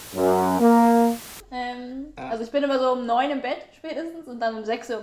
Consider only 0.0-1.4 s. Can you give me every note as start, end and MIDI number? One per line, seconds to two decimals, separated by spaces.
0.15 0.58 42
0.60 1.09 58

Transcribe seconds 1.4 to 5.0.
Ähm, ja. Also ich bin immer so um neun im Bett spätestens und dann um sechs Uhr